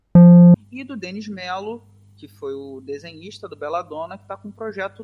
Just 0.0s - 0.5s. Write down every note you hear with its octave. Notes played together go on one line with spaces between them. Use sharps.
F3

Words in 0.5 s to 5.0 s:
e do Denis Mello, que foi o desenhista do Belladonna, que está com o projeto